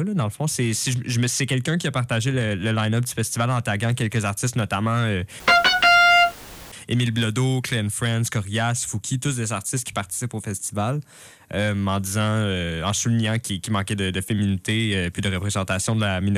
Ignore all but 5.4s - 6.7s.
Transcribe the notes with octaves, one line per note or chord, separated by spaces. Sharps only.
F5
F#5
F5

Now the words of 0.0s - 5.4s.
là. Dans le fond, c'est si je, c'est quelqu'un qui a partagé le, le line-up du festival en taguant quelques artistes, notamment euh,